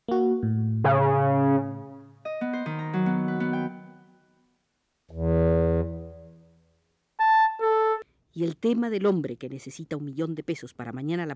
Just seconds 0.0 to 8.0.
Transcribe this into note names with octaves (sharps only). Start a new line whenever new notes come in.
A#3 F#4
A2
C#3
D#5
B3
C5
D#3
A#5
F#3
B3
B4
B3
G5
E2
A5
A4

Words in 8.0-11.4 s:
Y el tema del hombre que necesita un millón de pesos para mañana a la